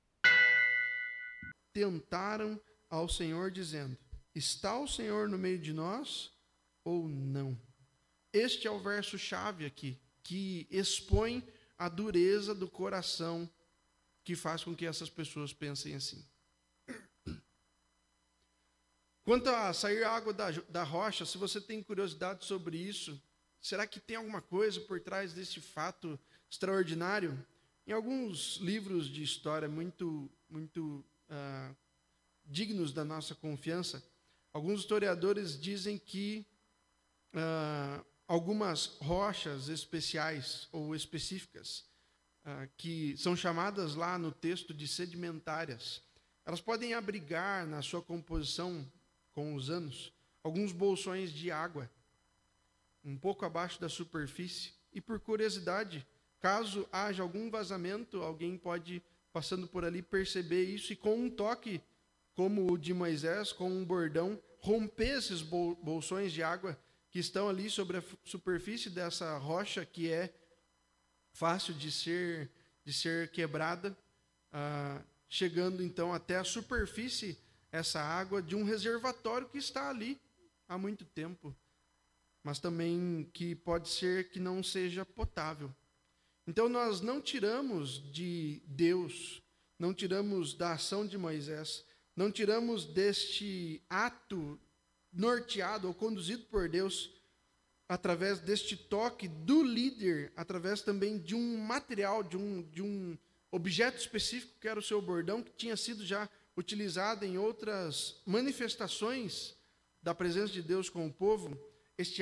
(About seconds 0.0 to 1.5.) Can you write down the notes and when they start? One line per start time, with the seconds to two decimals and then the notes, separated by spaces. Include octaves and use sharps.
0.24 F#6 B6 C7